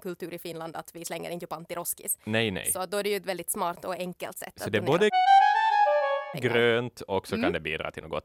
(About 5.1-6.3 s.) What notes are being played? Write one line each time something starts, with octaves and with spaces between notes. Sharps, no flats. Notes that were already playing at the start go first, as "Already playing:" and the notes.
F#5
G5
G#5
A5
G#5
D5
C#5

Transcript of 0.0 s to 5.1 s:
kultur i Finland att vi slänger inte pant i roskis. Nej, nej. Så då är det ju ett väldigt smart och enkelt sätt Så det är både